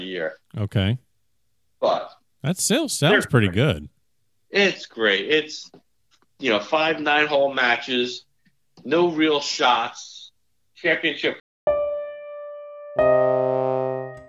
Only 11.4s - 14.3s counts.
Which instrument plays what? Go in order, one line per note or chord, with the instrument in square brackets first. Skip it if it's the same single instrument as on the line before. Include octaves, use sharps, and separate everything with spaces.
[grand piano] D5
[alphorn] C3 [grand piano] D#5